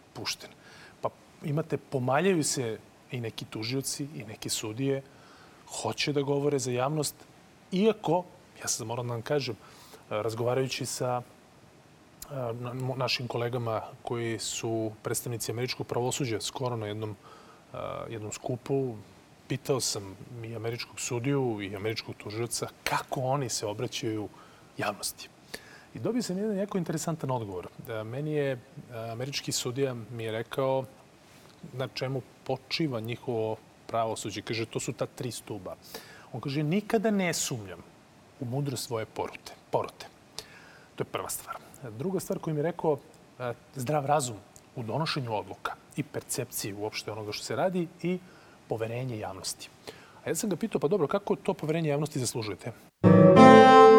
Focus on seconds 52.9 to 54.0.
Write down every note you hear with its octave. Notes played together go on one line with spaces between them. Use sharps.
D#3 E3 F#3
A3 C4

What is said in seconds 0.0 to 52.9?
pušten. Pa imate, pomaljaju se i neki tužioci i neki sudije, hoće da govore za javnost, iako, ja sad moram da vam kažem, razgovarajući sa našim kolegama koji su predstavnici američkog pravosuđa skoro na jednom, jednom skupu, pitao sam i američkog sudiju i američkog tužioca kako oni se obraćaju uh, javnosti. I dobio sam jedan jako interesantan odgovor. Da meni je e, američki sudija mi je rekao na čemu počiva njihovo pravosuđe. Kaže, to su ta tri stuba. On kaže, nikada ne sumnjam u mudro svoje porute. porote. To je prva stvar. Druga stvar koju mi je rekao, e, zdrav razum u donošenju odluka i percepciji uopšte onoga što se radi i poverenje javnosti. A ja sam ga pitao, pa dobro, kako to poverenje javnosti zaslužujete?